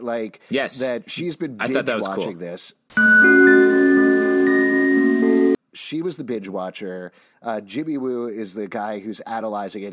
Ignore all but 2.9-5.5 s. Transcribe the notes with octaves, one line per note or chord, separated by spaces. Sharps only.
A3 F#6
C#4 F#4
A3 A6
C#4 F#4
A3
C#4 F#4
A3 A#6
C#4 F#4
A#3
C#4 F#4 A4